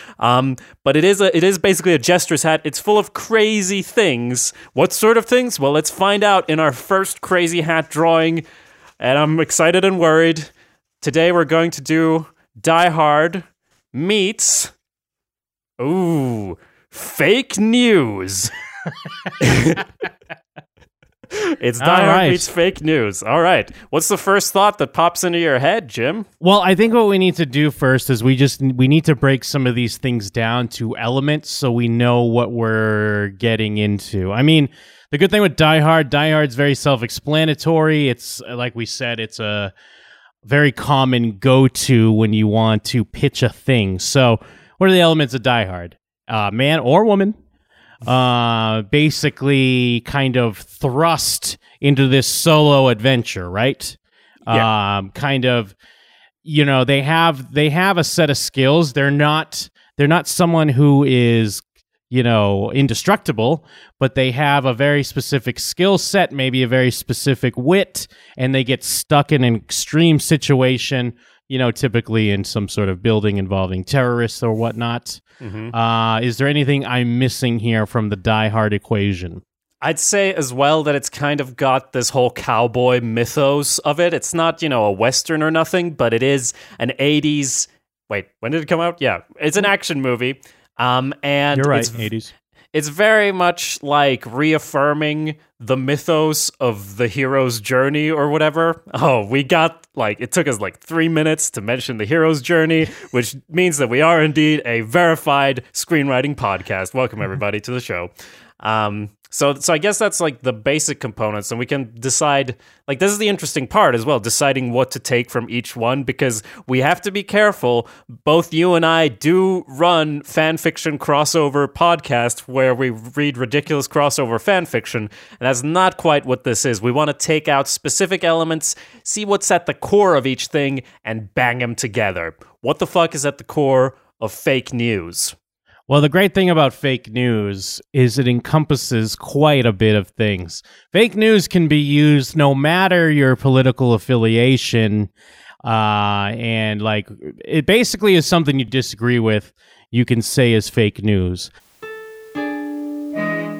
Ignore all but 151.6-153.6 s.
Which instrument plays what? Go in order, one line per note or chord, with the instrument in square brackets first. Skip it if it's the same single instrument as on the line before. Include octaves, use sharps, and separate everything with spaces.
[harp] A4
D4 G#4 D5
[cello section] E3 G#3 [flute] D#5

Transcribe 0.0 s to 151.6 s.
Um, but it is a it is basically a jester's hat. It's full of crazy things. What sort of things? Well, let's find out in our first crazy hat drawing. And I'm excited and worried. Today we're going to do Die Hard meets. Ooh, fake news. it's Die All right. meets fake news. All right. What's the first thought that pops into your head, Jim? Well, I think what we need to do first is we just we need to break some of these things down to elements so we know what we're getting into. I mean, the good thing with Die Hard, Die Hard's very self-explanatory. It's like we said, it's a very common go-to when you want to pitch a thing. So, what are the elements of Die Hard? Uh, man or woman, uh, basically kind of thrust into this solo adventure, right? Yeah. Um, kind of, you know, they have they have a set of skills. They're not they're not someone who is you know indestructible but they have a very specific skill set maybe a very specific wit and they get stuck in an extreme situation you know typically in some sort of building involving terrorists or whatnot uh, is there anything i'm missing here from the die hard equation I'd say as well that it's kind of got this whole cowboy mythos of it. It's not, you know, a western or nothing, but it is an 80s Wait, when did it come out? Yeah, it's an action movie. Um and you're right it's 80s it's very much like reaffirming the mythos of the hero's journey or whatever. Oh, we got like it took us like three minutes to mention the hero's journey, which means that we are indeed a verified screenwriting podcast. Welcome everybody to the show. Um, so, so I guess that's like the basic components, and we can decide. Like, this is the interesting part as well, deciding what to take from each one because we have to be careful. Both you and I do run fan fiction crossover podcast where we read ridiculous crossover fan fiction, and that's not quite what this is. We want to take out specific elements, see what's at the core of each thing, and bang them together. What the fuck is at the core of fake news? Well, the great thing about fake news is it encompasses quite a bit of things. Fake news can be used no matter your political affiliation. Uh, and like, it basically is something you disagree with, you can say is fake news.